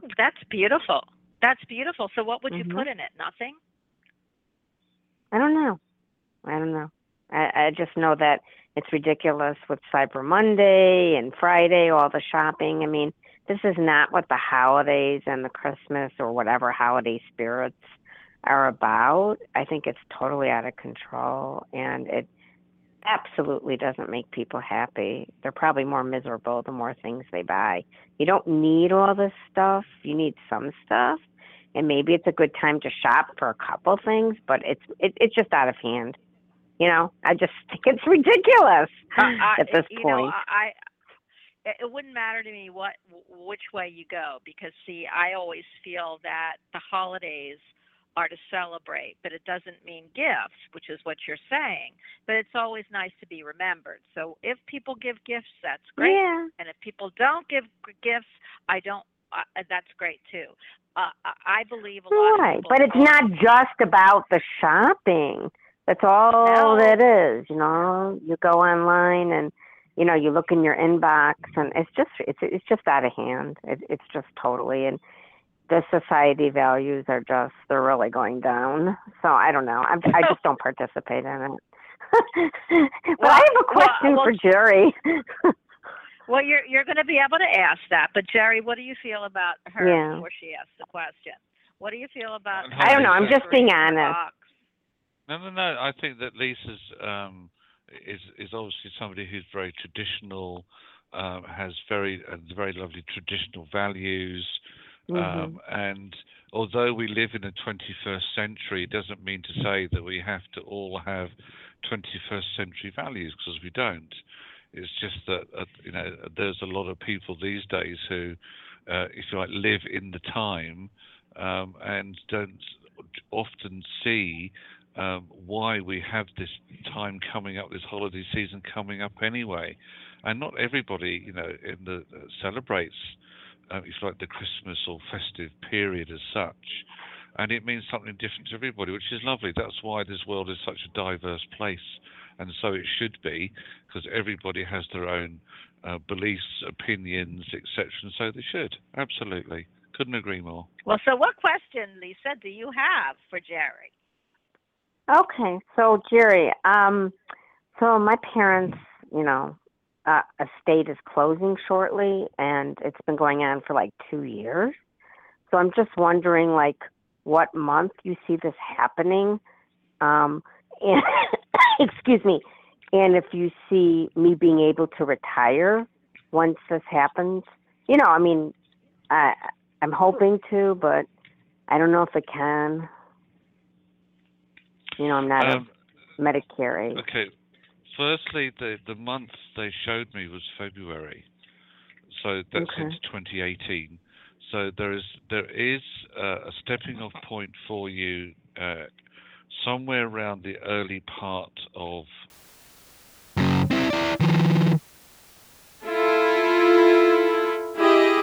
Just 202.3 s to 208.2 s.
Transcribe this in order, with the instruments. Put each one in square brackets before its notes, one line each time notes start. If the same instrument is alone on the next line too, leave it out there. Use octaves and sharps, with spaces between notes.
[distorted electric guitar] F#2 C#3
C4 E4
E4 D5
D#3 F3
[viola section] E4 F4 A4
E4 G4 G#4 D#5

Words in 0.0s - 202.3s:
oh, that's beautiful. That's beautiful. So what would you Mhm. put in it? Nothing. I don't know. I don't know. I, I just know that it's ridiculous with Cyber Monday and Friday, all the shopping. I mean, this is not what the holidays and the Christmas or whatever holiday spirits are about. I think it's totally out of control and it absolutely doesn't make people happy. They're probably more miserable the more things they buy. You don't need all this stuff. You need some stuff. And maybe it's a good time to shop for a couple things, but it's it, it's just out of hand. You know, I just think it's ridiculous Uh, I, at this you point. know, I, I it wouldn't matter to me what which way you go because see, I always feel that the holidays are to celebrate, but it doesn't mean gifts, which is what you're saying. But it's always nice to be remembered. So if people give gifts, that's great. Yeah. And if people don't give gifts, I don't. Uh, that's great too. Uh, I- believe a lot Right. of. But it's not just about the shopping. That's all No. that is, you know. You go online and you know, you look in your inbox and it's just it's it's just out of hand. It, it's just totally and the society values are just they're really going down. So I don't know. I'm, I just don't participate in it. but Well, I have a question well- for Jerry. Well, you're you're going to be able to ask that. But Jerry, what do you feel about her Yeah. before she asks the question? What do you feel about? I don't know, I'm just being honest. box? No, no, no. I think that Lisa's um, is is obviously somebody who's very traditional, um, has very uh, very lovely traditional values, Mhm. um, and although we live in the 21st century, it doesn't mean to say that we have to all have 21st century values because we don't. It's just that uh, you know there's a lot of people these days who, uh, if you like, live in the time um, and don't often see um, why we have this time coming up, this holiday season coming up anyway. And not everybody, you know, in the uh, celebrates, uh, if you like, the Christmas or festive period as such. And it means something different to everybody, which is lovely. That's why this world is such a diverse place. And so it should be, because everybody has their own uh, beliefs, opinions, etc. And so they should. Absolutely. Couldn't agree more. Well, so what question, Lisa, do you have for Jerry? Okay, so Jerry, um, so my parents, you know, uh, estate is closing shortly, and it's been going on for like two years. So I'm just wondering, like, what month you see this happening, um, and excuse me, and if you see me being able to retire once this happens. You know, I mean, I I'm hoping to, but I don't know if I can. You know, I'm not Um, a Medicare. age. Okay. Firstly, the the month they showed me was February, so that's Okay. into 2018. So there is there is uh, a stepping off point for you uh, somewhere around the early part of